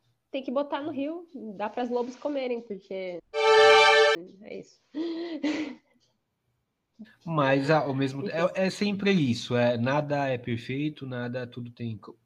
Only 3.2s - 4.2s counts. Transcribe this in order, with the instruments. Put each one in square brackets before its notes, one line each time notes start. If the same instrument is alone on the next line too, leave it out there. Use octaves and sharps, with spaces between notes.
[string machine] A4 D5 G5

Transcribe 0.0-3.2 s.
tem que botar no rio, dá para as lobos comerem, porque